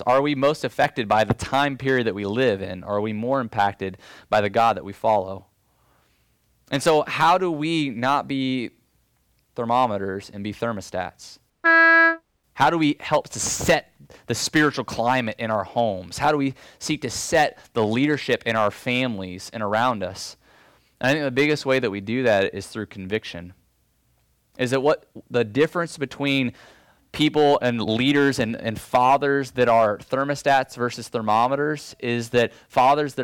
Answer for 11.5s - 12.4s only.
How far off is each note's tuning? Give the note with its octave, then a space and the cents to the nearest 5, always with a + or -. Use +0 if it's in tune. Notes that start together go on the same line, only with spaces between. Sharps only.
E4 +0